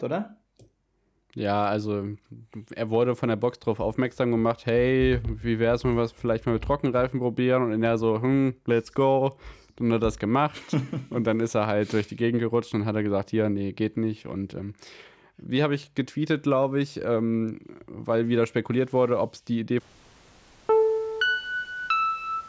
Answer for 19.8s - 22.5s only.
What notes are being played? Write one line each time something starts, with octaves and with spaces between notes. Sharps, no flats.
A4
F#6
E6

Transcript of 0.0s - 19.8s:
oder? Ja, also er wurde von der Box darauf aufmerksam gemacht, hey, wie wäre es, wenn wir es vielleicht mal mit Trockenreifen probieren? Und er so, hm, let's go. Dann hat er das gemacht und dann ist er halt durch die Gegend gerutscht und hat er gesagt, hier, nee, geht nicht. Und ähm, wie habe ich getweetet, glaube ich, ähm, weil wieder spekuliert wurde, ob es die Idee